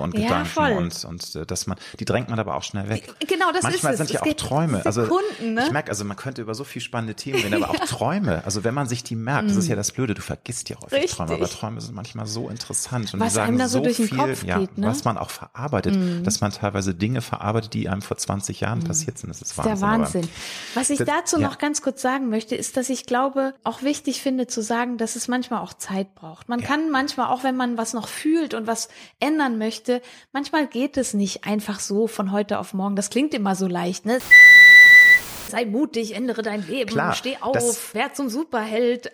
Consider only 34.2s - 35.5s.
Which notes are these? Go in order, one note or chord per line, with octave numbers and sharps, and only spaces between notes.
B6